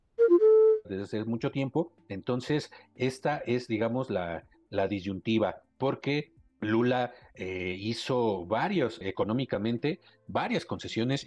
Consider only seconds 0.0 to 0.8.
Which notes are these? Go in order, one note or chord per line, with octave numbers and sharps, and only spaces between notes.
A#4
F4
A4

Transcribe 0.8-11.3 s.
desde hace mucho tiempo. Entonces, esta es, digamos, la, la disyuntiva, porque Lula eh, hizo varios, económicamente, varias concesiones